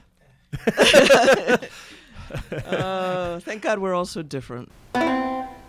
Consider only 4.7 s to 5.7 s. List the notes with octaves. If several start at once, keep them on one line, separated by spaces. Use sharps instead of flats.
B3
E4
C4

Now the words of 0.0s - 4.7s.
Uh, thank God we're all so different.